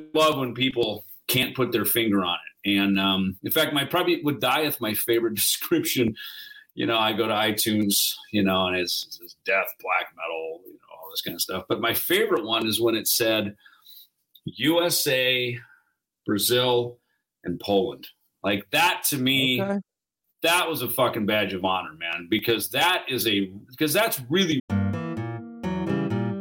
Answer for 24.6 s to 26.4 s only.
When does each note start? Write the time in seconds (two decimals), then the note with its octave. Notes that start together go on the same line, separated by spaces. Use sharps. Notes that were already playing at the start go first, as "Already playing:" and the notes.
24.70 G2 A#3
24.93 E3
25.17 A#2
25.63 E2 F#3
25.86 C#3 E3 G3
26.10 A#2 G3